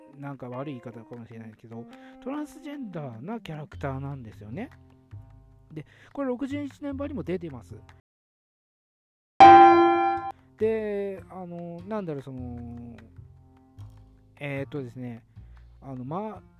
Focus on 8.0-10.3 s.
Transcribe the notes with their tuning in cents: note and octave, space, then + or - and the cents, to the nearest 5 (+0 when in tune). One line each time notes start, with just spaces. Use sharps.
F4 -35 G5 +0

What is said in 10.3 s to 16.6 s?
で、あの、なんだろう、その、えー、っとですね、あの、まあ、